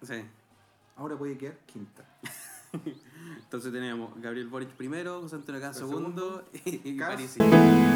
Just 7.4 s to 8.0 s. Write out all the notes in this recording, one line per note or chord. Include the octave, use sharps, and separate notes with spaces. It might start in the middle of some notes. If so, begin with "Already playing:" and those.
Already playing: E3 G#3 A3
E3 B3